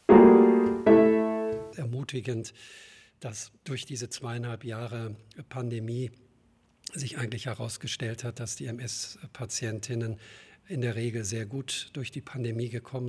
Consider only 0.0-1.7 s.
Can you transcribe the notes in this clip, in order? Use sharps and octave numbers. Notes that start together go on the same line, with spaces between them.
G3 A3 A#3 F4 F#4 G#4
A3 E4 E5